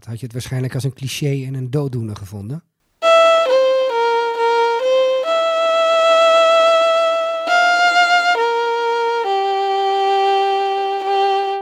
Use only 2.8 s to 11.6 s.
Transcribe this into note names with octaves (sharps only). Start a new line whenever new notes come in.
E5
C5
A#4
A#4
C5
E5
F5
A#4
G4
G4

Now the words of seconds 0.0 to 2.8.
had je het waarschijnlijk als een cliché en een dooddoener gevonden.